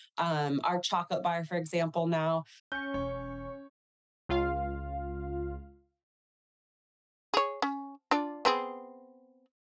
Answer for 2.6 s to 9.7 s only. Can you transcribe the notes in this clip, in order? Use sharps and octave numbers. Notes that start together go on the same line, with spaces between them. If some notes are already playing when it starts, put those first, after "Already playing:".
C#4 C#6 G6
E1 E2 C#5
C#2 F4 F5
G#4 C#5
C#4
D4 F4 D5
B3 C4 G#4